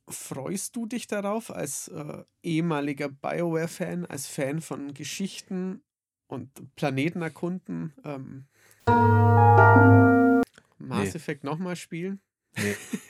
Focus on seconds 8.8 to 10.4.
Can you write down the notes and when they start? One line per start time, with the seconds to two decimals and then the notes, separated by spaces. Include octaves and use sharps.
8.87 G#2 A#3
9.37 G#5
9.57 G4 A#4 E5 A5
9.76 C4